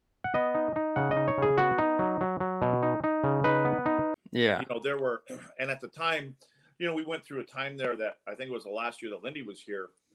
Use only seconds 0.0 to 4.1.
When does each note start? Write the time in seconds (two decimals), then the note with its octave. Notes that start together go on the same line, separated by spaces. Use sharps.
0.24 F#5
0.34 B3 D#5
0.55 D#4
0.76 D#4
0.96 C#3 F#5
1.11 D#5
1.17 D#4
1.28 C#5
1.38 C#3 G#4
1.58 B3 F#4
1.78 D#4
1.99 F#3
2.21 F#3
2.40 F#3
2.62 B2
2.83 D#4
3.04 D#4
3.24 C#3
3.44 D#4 B4
3.65 B3
3.86 D#4